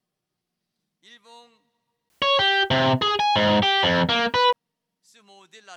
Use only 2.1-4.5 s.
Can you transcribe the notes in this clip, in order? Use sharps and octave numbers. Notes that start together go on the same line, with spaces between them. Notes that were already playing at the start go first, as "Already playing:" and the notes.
C#5
G4
C3
G#4
G#5
G#2
G4
F2
A#3
B4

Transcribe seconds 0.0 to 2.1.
ils vont